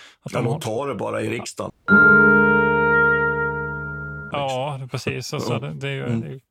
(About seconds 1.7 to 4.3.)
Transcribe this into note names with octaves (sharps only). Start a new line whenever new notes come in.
D2 G#3 A4 A#4 F6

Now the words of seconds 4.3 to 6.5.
Liksom. Ja, precis. Alltså, det, det, är, mm.